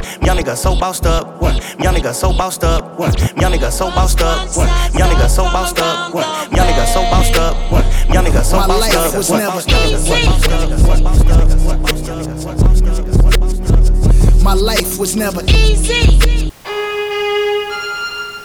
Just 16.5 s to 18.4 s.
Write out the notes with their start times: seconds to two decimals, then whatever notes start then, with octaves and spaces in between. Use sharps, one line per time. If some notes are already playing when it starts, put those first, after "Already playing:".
16.65 G#4
17.10 G#4
17.70 F6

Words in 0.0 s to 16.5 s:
Young nigga so bossed up. Young nigga so bossed up. Young nigga so bossed up. Young nigga so bossed up. Young nigga so bossed up. Young nigga so bossed life up. was never My life was never easy.